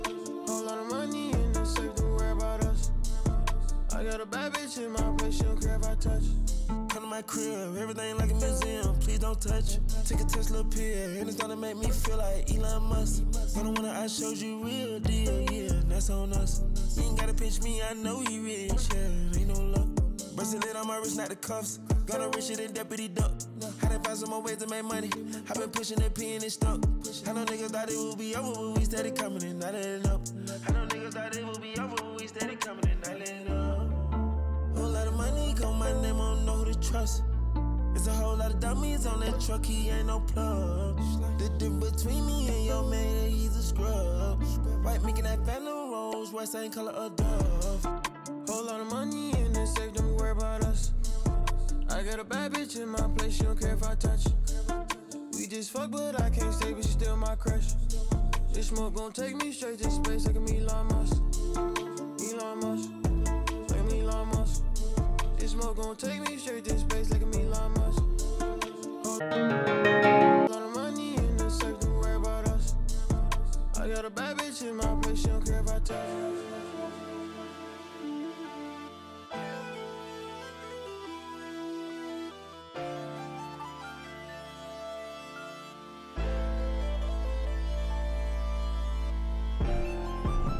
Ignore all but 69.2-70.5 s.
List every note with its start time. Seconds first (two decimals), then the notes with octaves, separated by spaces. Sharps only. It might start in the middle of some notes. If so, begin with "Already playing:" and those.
Already playing: D#3 D#5
69.31 A#3 D#4
69.50 C#3
69.67 G#3 C#4 F4
69.85 C#3 D#5
70.02 G#3 C#4 F4
70.21 F3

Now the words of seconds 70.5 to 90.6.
lot of money in the safe, don't worry about us. I got a bad bitch in my place, she don't care if I touch.